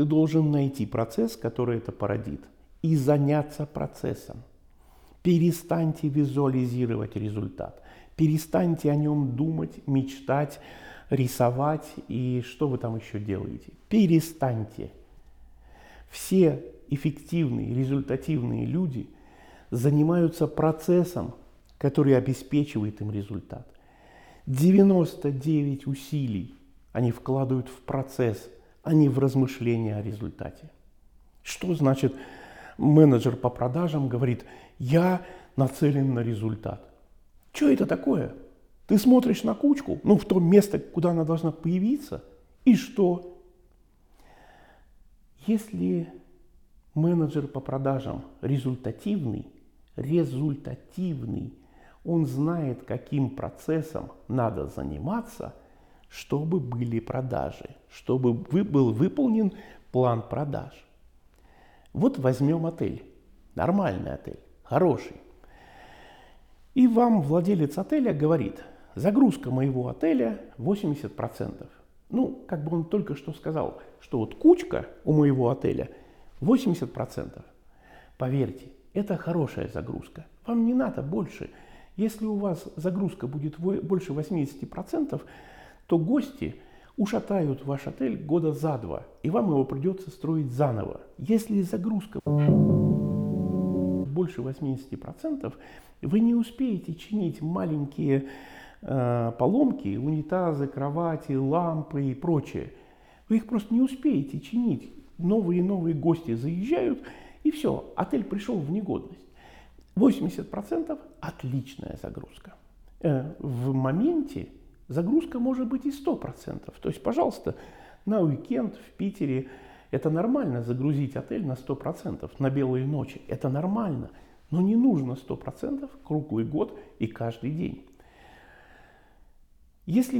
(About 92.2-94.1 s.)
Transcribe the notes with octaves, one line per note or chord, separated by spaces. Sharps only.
D3
G#1
G#1
G#1
G#1
F#2
F#2
F#2